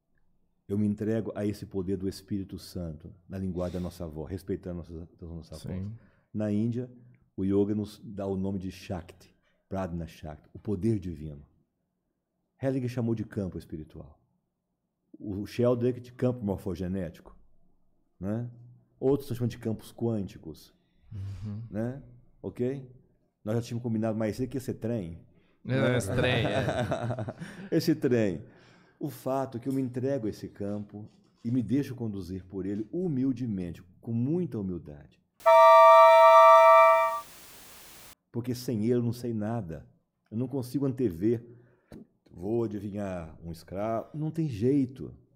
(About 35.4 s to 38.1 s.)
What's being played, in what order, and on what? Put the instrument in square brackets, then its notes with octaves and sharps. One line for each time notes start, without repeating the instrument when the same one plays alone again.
[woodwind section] E5 A#5 D6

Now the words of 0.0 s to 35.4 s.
Eu me entrego a esse poder do Espírito Santo, na linguagem da nossa avó, respeitando a nossa, nossa avó. Na Índia, o yoga nos dá o nome de Shakti, Pradna Shakti, o poder divino. Hellinger chamou de campo espiritual. O Sheldrake de campo morfogenético. Né? Outros estão chamando de campos quânticos. Né? Ok? Nós já tínhamos combinado mais cedo que ia ser trem. É, esse trem, é. esse trem. O fato é que eu me entrego a esse campo e me deixo conduzir por ele humildemente, com muita humildade.